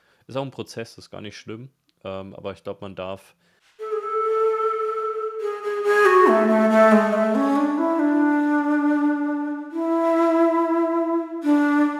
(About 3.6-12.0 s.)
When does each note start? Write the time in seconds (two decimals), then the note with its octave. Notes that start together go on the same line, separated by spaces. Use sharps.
3.80 A4
3.92 G#4
4.03 A4
5.41 G#4
5.63 G#4
5.83 G#4
6.06 F#4
6.27 A3
6.48 A3
6.70 A3
6.92 G#3
7.13 A3
7.35 C#4
7.56 D4
7.78 E4
7.99 D4
9.72 E4
11.43 D4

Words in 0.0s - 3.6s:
ist auch ein Prozess, das ist gar nicht schlimm. Ähm, aber ich glaube, man darf,